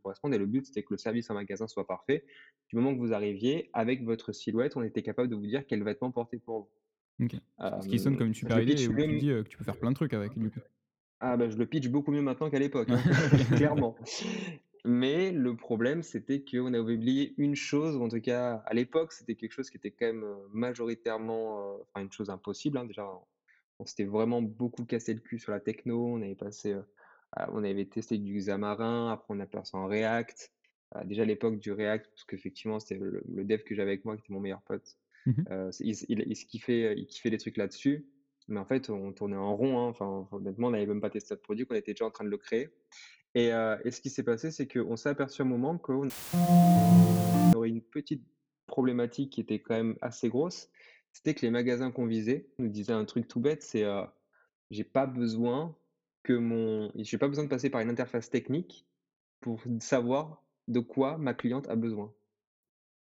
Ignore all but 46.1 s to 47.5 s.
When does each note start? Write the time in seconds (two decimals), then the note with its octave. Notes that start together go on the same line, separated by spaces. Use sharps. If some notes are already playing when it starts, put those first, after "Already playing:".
46.33 F3
46.48 F3
46.62 D#4
46.75 A2
46.90 F3
47.04 F3
47.19 F3
47.34 D4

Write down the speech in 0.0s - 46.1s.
correspondent et le but, c'était que le service en magasin soit parfait. Du moment que vous arriviez, avec votre silhouette, on était capable de vous dire quel vêtement porter pour vous. Ok. Ce qui sonne Hem, comme une super idée et où tu dis euh, que tu peux faire plein de trucs avec, du coup. ah bah, je le pitch beaucoup mieux maintenant qu'à l'époque, hein, clairement. Mais le problème, c'était qu'on avait oublié une chose, ou en tout cas, à l'époque, c'était quelque chose qui était quand même, majoritairement, une chose impossible, hein, déjà, on on s'était vraiment beaucoup cassé le cul sur la techno, on avait passé, à on avait testé du Xamarin, après on a passé en React. Heu, déjà à l'époque du React, parce qu'effectivement, c'était le le dev que j'avais avec moi qui était mon meilleur pote, Mhm. heu, il il il kiffait, il des trucs là-dessus. Mais en fait, on tournait en rond, hein, enfin honnêtement, on n'avait même pas testé notre produit, qu'on était déjà en train de le créer. Et, heu, et ce qui s'est passé, c'est qu'on s'est aperçu à un moment qu'on